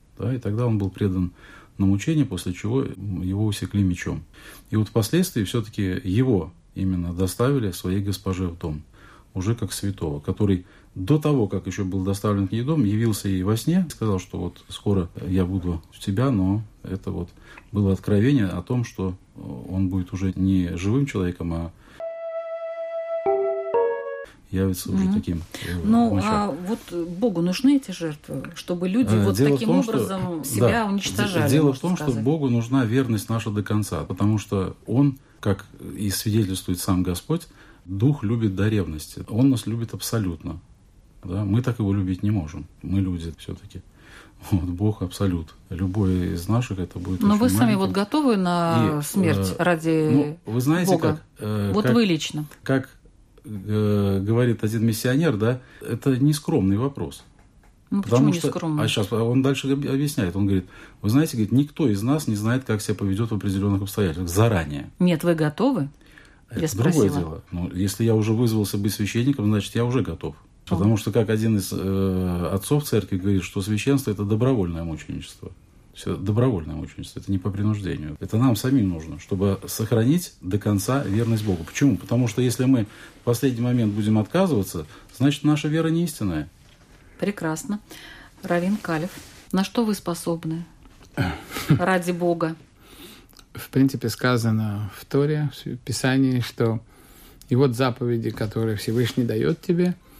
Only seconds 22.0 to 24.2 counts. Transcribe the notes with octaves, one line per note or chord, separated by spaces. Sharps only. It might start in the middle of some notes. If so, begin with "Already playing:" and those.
Already playing: E5
G4
A#4 C#5
C#5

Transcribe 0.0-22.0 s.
Да, и тогда он был предан на мучение, после чего его усекли мечом. И вот впоследствии все-таки его именно доставили своей госпоже в дом, уже как святого, который до того, как еще был доставлен к ней дом, явился ей во сне, сказал, что вот скоро я буду в тебя, но это вот было откровение о том, что он будет уже не живым человеком, а